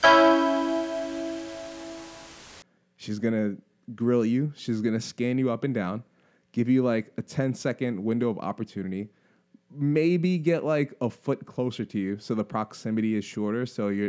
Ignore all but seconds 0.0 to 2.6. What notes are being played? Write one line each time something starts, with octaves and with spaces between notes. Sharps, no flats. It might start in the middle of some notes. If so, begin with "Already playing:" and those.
C#4 E4 G6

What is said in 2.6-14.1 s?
She's gonna grill you. She's gonna scan you up and down, give you like a 10 second window of opportunity, maybe get like a foot closer to you so the proximity is shorter so you're